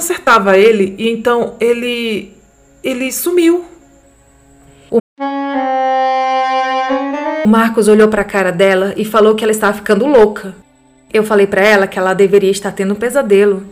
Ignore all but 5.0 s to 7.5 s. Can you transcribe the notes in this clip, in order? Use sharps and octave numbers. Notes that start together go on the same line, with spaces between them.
C#4
C4
C#4
D4
D#4